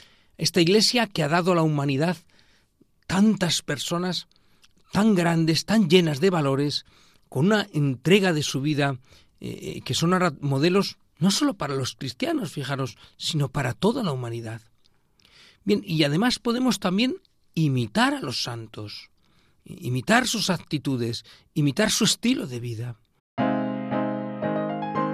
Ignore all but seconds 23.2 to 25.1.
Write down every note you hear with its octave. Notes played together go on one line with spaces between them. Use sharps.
C3 G#3 C4 D#4 F5
C3 G#3 C4 D#4
D#3 G#3 C4 D#5
D#5
F5
G#5
D#3 G#3 C4 C6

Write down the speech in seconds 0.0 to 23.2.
Esta Iglesia que ha dado a la humanidad tantas personas tan grandes, tan llenas de valores, con una entrega de su vida eh, eh, que son ahora modelos no solo para los cristianos, fijaros, sino para toda la humanidad. Bien, y además podemos también imitar a los santos, imitar sus actitudes, imitar su estilo de vida.